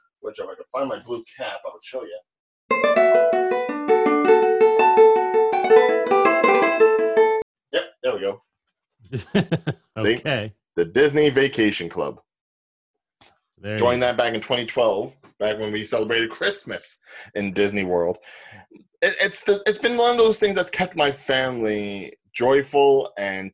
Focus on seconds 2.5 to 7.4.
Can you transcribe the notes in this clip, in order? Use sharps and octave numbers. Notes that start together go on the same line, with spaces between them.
C5
D5
F#4 E5
B4
F#4
B4
D4
F#4 A4
D4
F#4 A4
F#4
A4
F#4 A5
A4
F#4
A4
F#4 G5
F#5
A4
B4
E4
G4 B4
E4 C5
G4 B4 C5
B4
E4 C5
A4
E4
A4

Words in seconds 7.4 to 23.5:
Yep, there we go. okay. The, the Disney Vacation Club. There Joined that back in 2012, back when we celebrated Christmas in Disney World. It, it's the, it's been one of those things that's kept my family joyful and